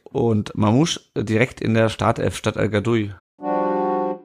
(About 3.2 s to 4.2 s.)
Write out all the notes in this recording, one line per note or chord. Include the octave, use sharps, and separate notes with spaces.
F3 G3 D4 F#4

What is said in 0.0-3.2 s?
und Mamouche direkt in der Startelf statt Al Gadoui.